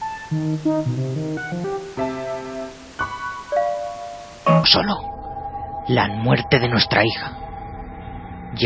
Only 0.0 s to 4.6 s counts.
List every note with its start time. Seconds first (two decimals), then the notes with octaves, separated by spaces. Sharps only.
0.01 A5
0.31 D#3
0.65 D#4
0.86 B2
0.97 C3
1.16 D#3
1.37 F#5
1.52 F3
1.64 G4
1.97 C3 E5 A5
2.99 B5 C#6 F#6
3.52 D5 F5
4.46 E3 C#5 D#5 C#6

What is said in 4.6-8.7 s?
solo. La muerte de nuestra hija. Y